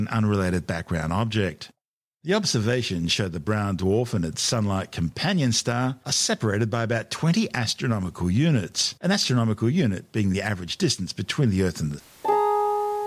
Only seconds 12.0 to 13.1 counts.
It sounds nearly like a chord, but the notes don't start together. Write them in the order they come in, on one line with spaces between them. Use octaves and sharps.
A5 G#4 A#5